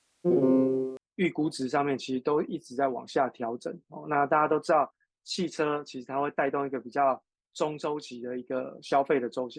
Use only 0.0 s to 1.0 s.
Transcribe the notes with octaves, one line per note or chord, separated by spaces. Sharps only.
F3
B2
C#3
C3